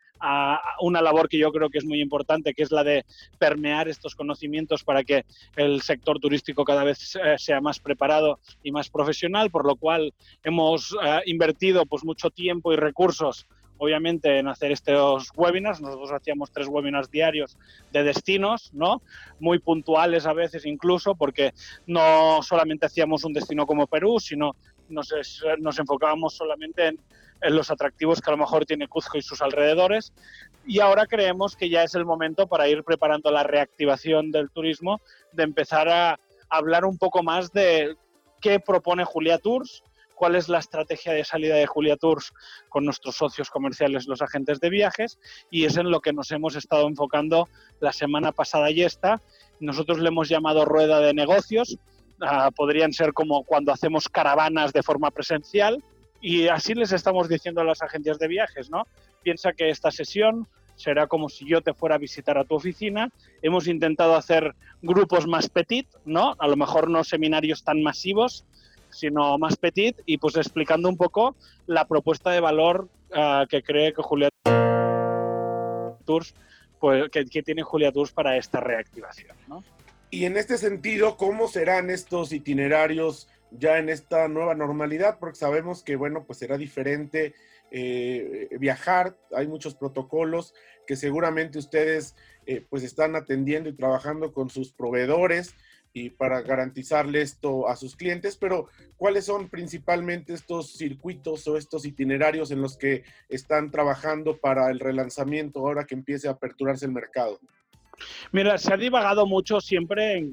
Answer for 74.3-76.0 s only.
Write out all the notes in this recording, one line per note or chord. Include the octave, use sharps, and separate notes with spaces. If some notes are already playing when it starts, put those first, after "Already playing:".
A#2 F3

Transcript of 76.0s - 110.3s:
Tours, pues que, tiene Julia Tours para esta reactivación, ¿no? Y en este sentido, ¿cómo serán estos itinerarios ya en esta nueva normalidad? Porque sabemos que, bueno, pues será diferente eh, viajar, hay muchos protocolos que seguramente ustedes eh, pues están atendiendo y trabajando con sus proveedores y para garantizarle esto a sus clientes, pero ¿cuáles son principalmente estos circuitos o estos itinerarios en los que están trabajando para el relanzamiento ahora que empiece a aperturarse el mercado? Mira, se ha divagado mucho siempre en